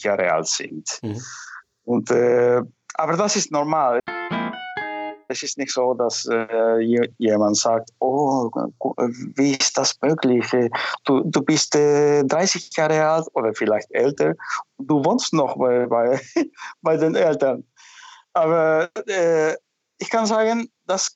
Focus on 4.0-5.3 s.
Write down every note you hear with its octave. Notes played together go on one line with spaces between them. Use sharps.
F4 A4
F3 G#3 A#3 C4 E4
F#5
D#4 G#4